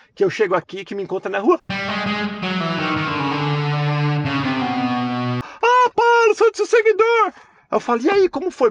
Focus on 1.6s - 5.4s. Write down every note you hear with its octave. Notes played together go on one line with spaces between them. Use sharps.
G3
G#3
G#3
F#3
E3
D#3
D#3
D3
C#3
D3
C#3
C3
B2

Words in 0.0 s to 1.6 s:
que eu chego aqui, que me encontram na rua.